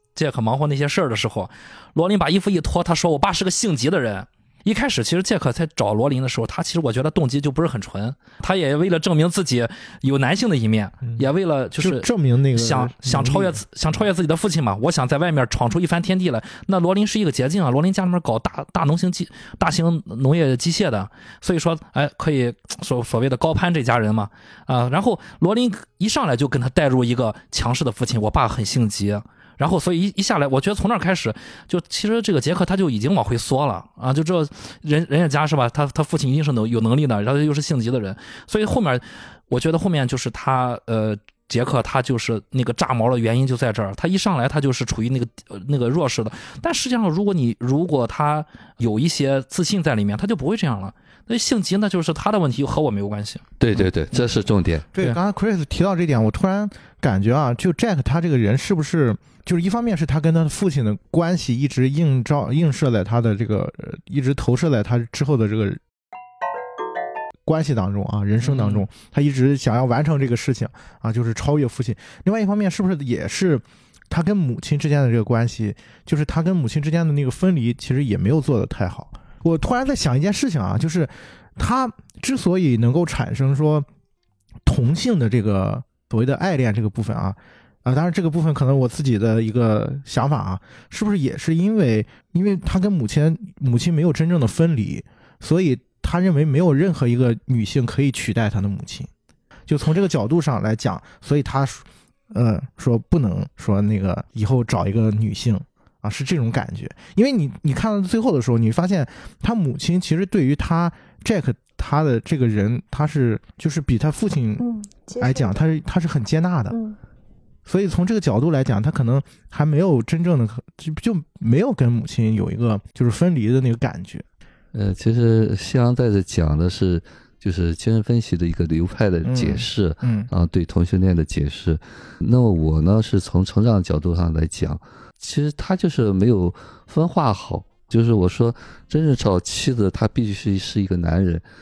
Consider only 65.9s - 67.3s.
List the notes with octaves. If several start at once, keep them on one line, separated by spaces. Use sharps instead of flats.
F#5 B5
C#5 E5 F5 A5 A#5 C6
B4 D5 F#5
E4 F#4 A4 D5 D6
C#5 D#5 F5 F#5
D#5 A5 B5